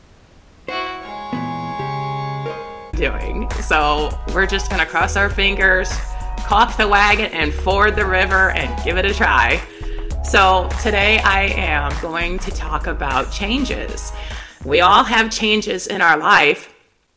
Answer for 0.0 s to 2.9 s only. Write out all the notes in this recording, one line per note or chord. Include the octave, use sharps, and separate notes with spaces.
E4 F#4 C5
G#3 C#5
A#2 E3 B3
C#3 G4
A#4 C5 D#5